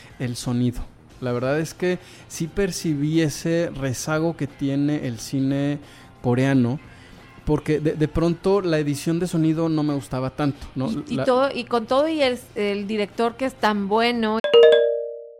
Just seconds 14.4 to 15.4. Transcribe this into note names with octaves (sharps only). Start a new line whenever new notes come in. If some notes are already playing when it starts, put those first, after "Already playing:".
D5
A#4
D#5
D5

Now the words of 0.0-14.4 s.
el sonido. La verdad es que sí percibí ese rezago que tiene el cine coreano. Porque de, de pronto la edición de sonido no me gustaba tanto, ¿no? Y, y La- todo, y con todo y el, el director que es tan bueno